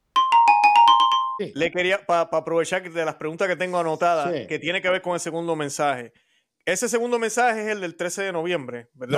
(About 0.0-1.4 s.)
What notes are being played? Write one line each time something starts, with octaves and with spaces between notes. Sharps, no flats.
C6
A#5
G#5
G#5
A#5
C6
C6
C6